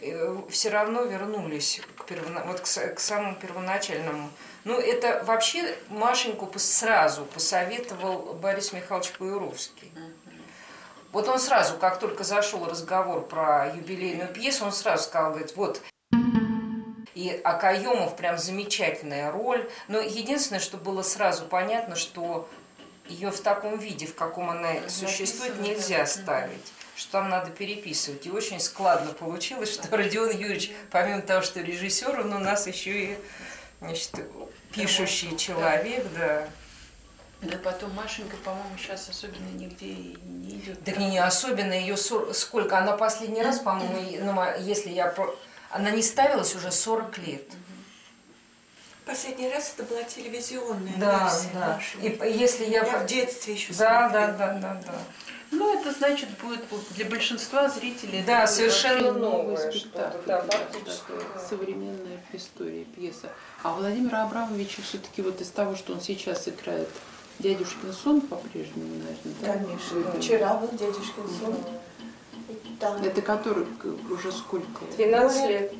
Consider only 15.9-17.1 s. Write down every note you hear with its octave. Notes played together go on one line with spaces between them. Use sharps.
A#3
B3
A3